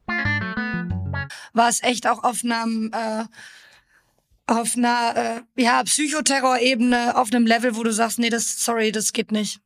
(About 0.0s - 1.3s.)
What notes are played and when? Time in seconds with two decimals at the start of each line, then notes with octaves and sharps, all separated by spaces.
0.08 A3 F4
0.18 C#4
0.25 G#2 D4
0.41 F#3 A3
0.57 A3 B3
0.74 F3
0.90 F#2
1.06 C#3
1.13 C#4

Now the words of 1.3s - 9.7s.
war es echt auch auf einem, äh, auf einer, äh, ja, Psychoterror-Ebene, auf einem Level, wo du sagst, nee, das, sorry, das geht nicht.